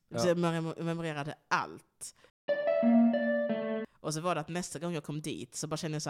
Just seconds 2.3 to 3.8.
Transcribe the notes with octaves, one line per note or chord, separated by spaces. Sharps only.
D5
E5
A#3
D5
A3